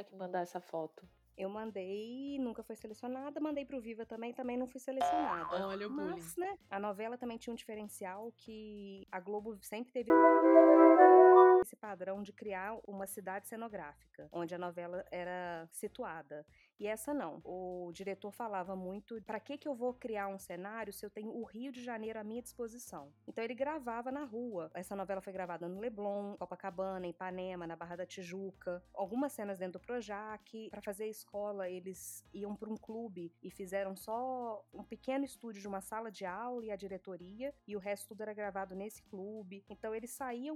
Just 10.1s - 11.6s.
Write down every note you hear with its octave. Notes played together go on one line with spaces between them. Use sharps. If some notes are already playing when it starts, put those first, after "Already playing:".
Already playing: E4 G4 B4
E5
E4 G4 C5
E5
D5
E5
F#4 B4 D5 F#5
E5
C6
B5 D6